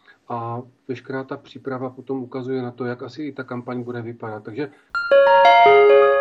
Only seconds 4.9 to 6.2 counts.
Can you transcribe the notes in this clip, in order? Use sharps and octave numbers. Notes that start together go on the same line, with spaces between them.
F6
C#5
A#5
F5
G#4
C#5
D#6